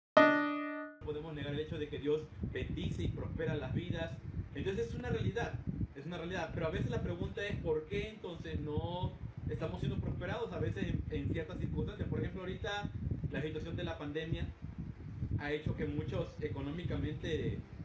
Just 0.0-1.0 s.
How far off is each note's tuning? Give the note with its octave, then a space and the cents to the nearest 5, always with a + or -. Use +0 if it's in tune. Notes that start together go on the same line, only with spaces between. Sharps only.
D4 +0 D#5 +0